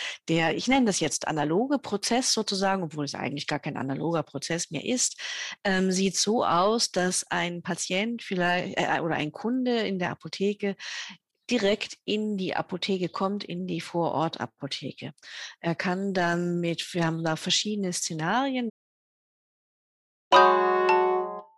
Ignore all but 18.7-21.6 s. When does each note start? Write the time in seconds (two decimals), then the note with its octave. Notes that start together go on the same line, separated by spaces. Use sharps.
20.32 F#3 G#3 F#4 B5 D#6 G6
20.89 A5